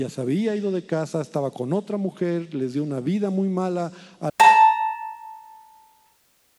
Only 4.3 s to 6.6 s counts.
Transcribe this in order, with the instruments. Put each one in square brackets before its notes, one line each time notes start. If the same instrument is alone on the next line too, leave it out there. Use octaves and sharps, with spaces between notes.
[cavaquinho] A5 A#5